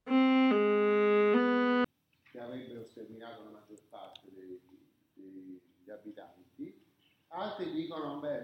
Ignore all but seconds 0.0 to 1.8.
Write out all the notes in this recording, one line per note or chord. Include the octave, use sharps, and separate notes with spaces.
C4
G#3
B3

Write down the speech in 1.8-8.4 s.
che avrebbero sterminato la maggior parte dei, dei, degli abitanti. Altri dicono, beh,